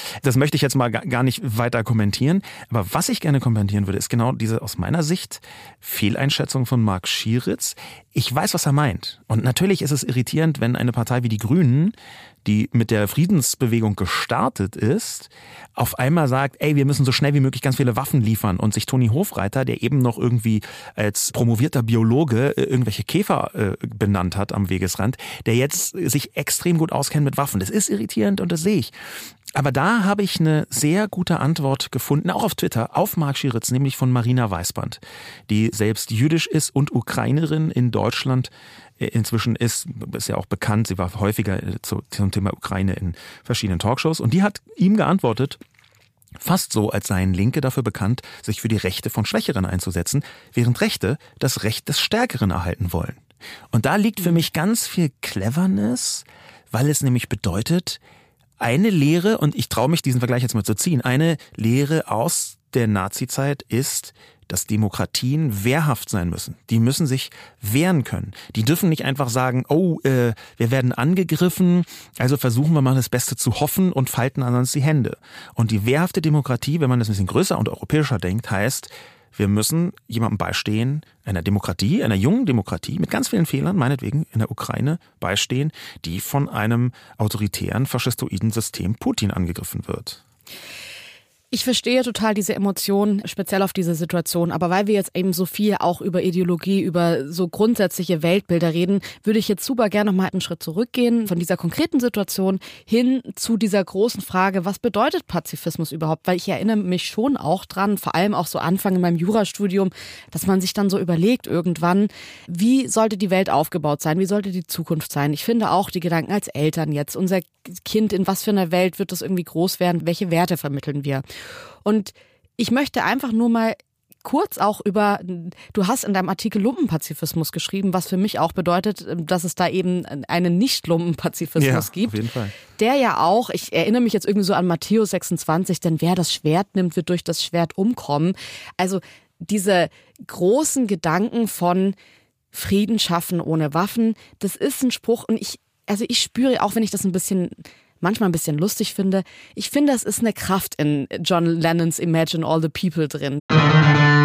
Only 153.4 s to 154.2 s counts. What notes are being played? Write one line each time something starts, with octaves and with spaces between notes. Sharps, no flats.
D#3
D3
D#3
D3
D3